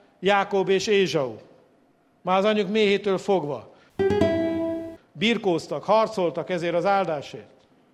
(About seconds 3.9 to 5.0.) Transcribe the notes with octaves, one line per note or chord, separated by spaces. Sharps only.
G4
G#4
E4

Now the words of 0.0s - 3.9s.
Jákob és Ézsau. Már az anyjuk méhétől fogva